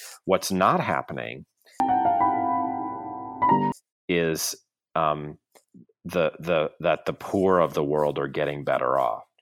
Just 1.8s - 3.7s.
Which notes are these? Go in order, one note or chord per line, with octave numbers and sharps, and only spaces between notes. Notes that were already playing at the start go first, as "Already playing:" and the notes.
Already playing: C2 C3 G5 A5 A#5
F#5
F5
B5
B5
D3 G3 B3 D4 A#5